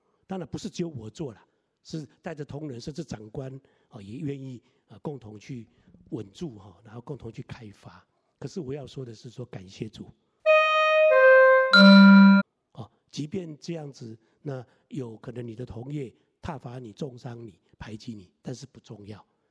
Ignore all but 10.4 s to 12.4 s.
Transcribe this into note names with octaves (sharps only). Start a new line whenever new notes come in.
D#5
C5
G3 F6